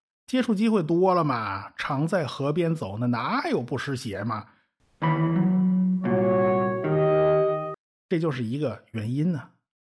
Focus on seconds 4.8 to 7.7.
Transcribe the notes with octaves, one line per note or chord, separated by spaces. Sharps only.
D#2 E3 B5
F#3
C2 A#2 F#4 C#5
D#3 G4 D#5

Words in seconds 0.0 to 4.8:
接触机会多了嘛，常在河边走，那哪有不湿鞋嘛？